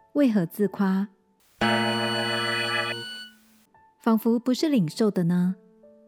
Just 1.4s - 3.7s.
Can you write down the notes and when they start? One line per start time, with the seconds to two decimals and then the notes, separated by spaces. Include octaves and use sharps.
1.61 A#2 A3 D5 E5 G#5 F#6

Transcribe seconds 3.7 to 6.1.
仿佛不是领受的呢？